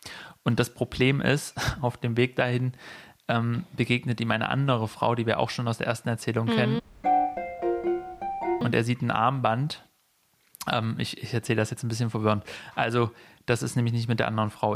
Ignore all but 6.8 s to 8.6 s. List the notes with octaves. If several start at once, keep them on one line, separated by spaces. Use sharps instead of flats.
D4 C5 F#5 G5
C5 F5
F4 A#4 C5 F5
F4 F#5
G5
F4 F#4 F5 A#5